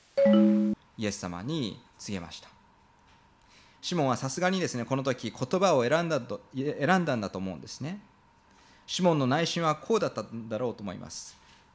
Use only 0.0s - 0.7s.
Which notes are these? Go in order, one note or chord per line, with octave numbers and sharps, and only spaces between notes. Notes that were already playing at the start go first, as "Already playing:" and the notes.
C#5
G#3
E4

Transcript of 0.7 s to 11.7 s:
イエス様に告げました。シモンはさすがにですねこの時言葉を選んだと選んだんだと思うんですね。シモンの内心はこうだったんだろうと思います。